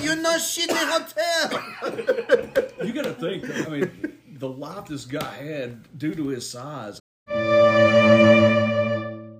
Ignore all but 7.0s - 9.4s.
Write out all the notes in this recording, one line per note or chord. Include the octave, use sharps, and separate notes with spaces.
A2 D5